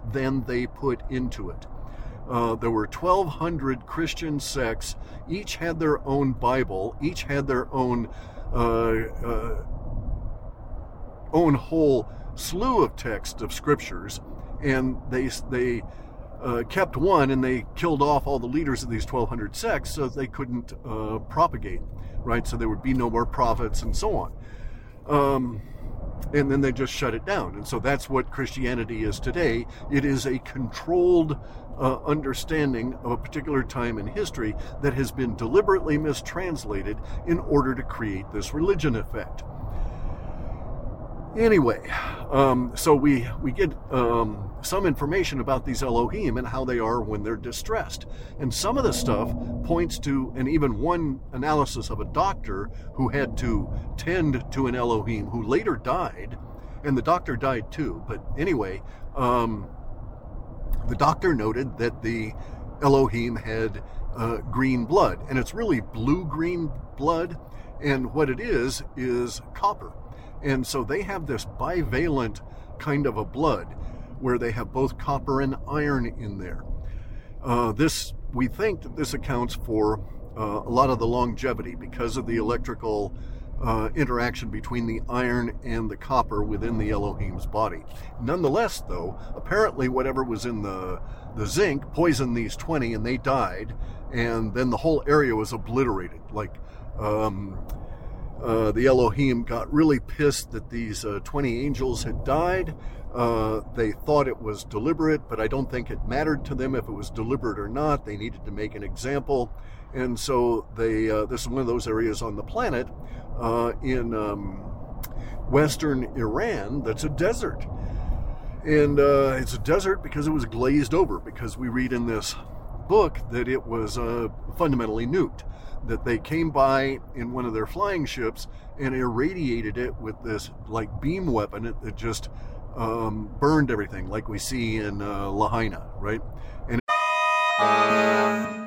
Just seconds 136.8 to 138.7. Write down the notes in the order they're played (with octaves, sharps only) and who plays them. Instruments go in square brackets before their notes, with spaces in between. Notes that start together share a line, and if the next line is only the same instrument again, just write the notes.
[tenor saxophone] D#5 [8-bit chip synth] F5 B5 D#6
[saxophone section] A2 G#3 [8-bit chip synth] G#5 D6
[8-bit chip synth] A3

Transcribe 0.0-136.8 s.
than they put into it. Uh, there were 1,200 Christian sects. Each had their own Bible. Each had their own uh, uh, own whole slew of texts of scriptures, and they they uh, kept one and they killed off all the leaders of these 1,200 sects so they couldn't uh, propagate right? So there would be no more prophets and so on. Um, and then they just shut it down. And so that's what Christianity is today. It is a controlled uh, understanding of a particular time in history that has been deliberately mistranslated in order to create this religion effect. Anyway, um, so we we get um, some information about these Elohim and how they are when they're distressed, and some of the stuff points to, and even one analysis of a doctor who had to tend to an Elohim who later died, and the doctor died too. But anyway, um, the doctor noted that the Elohim had uh, green blood, and it's really blue green blood, and what it is is copper and so they have this bivalent kind of a blood where they have both copper and iron in there. Uh, this, we think that this accounts for uh, a lot of the longevity because of the electrical uh, interaction between the iron and the copper within the Elohim's body. Nonetheless, though, apparently whatever was in the the zinc poisoned these 20 and they died, and then the whole area was obliterated. Like um, uh, the Elohim got really pissed that these uh, 20 angels had died. Uh, they thought it was deliberate, but I don't think it mattered to them if it was deliberate or not. They needed to make an example. And so they, uh, this is one of those areas on the planet uh, in um, western Iran that's a desert. And it's a desert because it was glazed over, because we read in this book that it was fundamentally nuked that they came by in one of their flying ships and irradiated it with this like beam weapon that just um, burned everything, like we see in uh, Lahaina, right? And